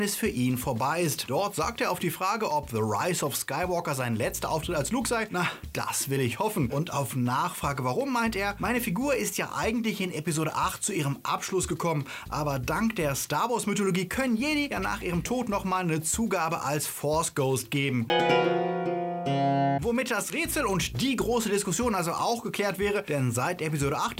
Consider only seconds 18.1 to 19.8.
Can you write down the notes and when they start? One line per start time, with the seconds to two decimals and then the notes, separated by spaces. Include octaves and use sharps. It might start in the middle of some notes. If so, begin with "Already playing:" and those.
Already playing: F3 B3 D#5 F#5 G#5
18.20 B4
18.29 F#4 A#4
18.44 F3
18.86 F3
19.26 C#3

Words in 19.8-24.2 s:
Womit das Rätsel und die große Diskussion also auch geklärt wäre, denn seit Episode 8